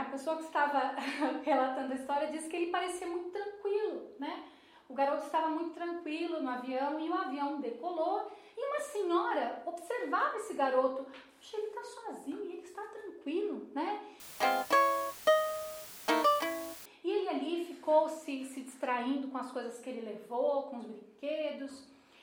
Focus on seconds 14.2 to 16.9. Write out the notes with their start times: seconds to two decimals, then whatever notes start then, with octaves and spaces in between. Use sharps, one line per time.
14.40 G#3 B3 C4 F4
14.70 E4 C#5
15.27 D#5
16.08 A3 A#3 D#4 E4
16.24 D5
16.40 C#4 E4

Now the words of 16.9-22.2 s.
E ele ali ficou se, se distraindo com as coisas que ele levou, com os brinquedos.